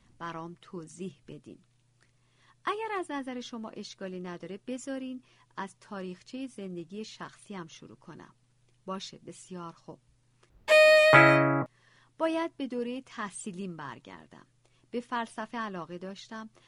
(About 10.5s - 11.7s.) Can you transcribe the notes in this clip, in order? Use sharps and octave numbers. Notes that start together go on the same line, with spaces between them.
D#5
C#3 C#4 E4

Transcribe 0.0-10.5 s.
برام توضیح بدین. اگر از نظر شما اشکالی نداره بذارین از تاریخچه زندگی شخصی هم شروع کنم. باشه بسیار خوب.